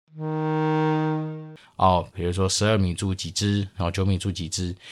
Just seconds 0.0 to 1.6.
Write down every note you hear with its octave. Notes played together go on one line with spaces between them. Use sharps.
D#3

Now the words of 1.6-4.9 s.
哦，比如说十二米住几只，然后九米住几只。